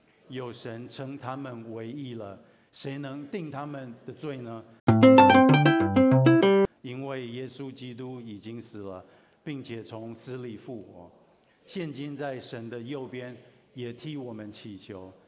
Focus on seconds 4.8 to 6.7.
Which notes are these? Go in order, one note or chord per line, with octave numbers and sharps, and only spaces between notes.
A2
C4
G2 A5
C4 G5
D3 G5
E4 G5
G2
C4
C3
E4
G3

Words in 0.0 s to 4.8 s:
有神称他们为义了，谁能定他们的罪呢？